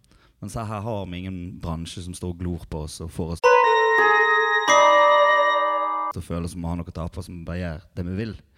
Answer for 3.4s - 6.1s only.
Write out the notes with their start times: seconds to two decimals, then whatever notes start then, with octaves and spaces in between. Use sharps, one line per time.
3.44 B4 C#5 A#5 C6
3.64 A4 A#6
3.98 G#4
4.68 D#4 D5 B5 D6 C7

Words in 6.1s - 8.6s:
til å føle som vi har noe å tape, som bare gjør det vi vil